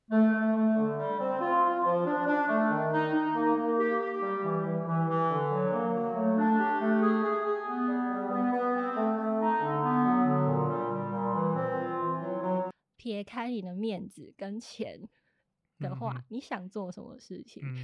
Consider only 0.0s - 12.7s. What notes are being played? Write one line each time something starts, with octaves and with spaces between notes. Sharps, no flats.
A3
A3
A3
D3
G3
C4
F4
F4
F3
D4
D4
A3
D#3
D#4
D#4
A#3
A#3
G4
G4
G3
E3
E3
E3
E3
D3
F#3
A#3
F#3
A3
D4
G4
A3
G#4
G#4
G#4
B3
G3
G3
B3
B3
C4
A3
A3
D#4
D3
B3
F#3
D3
A#2
G3
G3
A#2
E3
C4
F4
E3
F#3
F#3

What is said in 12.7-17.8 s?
撇开你的面子跟钱的话，你想做什么事情？